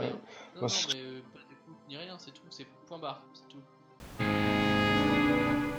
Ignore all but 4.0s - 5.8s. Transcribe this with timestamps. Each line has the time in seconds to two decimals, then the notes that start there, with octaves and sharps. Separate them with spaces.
4.20 D#2 G#2 C3 G#4
4.91 D4 B4